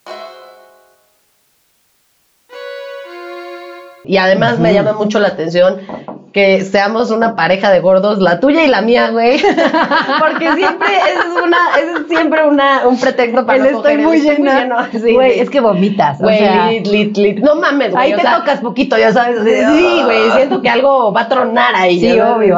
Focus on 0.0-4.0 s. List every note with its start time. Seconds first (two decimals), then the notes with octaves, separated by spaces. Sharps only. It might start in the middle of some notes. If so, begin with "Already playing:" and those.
0.06 G#3 F#4 C5 E5
2.50 B4 C#5
3.06 F4 C#5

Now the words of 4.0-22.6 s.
Y además me llama mucho la atención que seamos una pareja de gordos, la tuya y la mía, güey. Porque siempre es una, es siempre una, un pretexto para El no estoy coger, muy estoy llena. Sí, Güey, sí. es que vomitas. o Güey, sea, lit, lit, lit. No mames, güey. ahí te sea, tocas poquito, ya sabes. así Sí, güey, "Ah". siento que algo va a tronar ahí. Sí, obvio.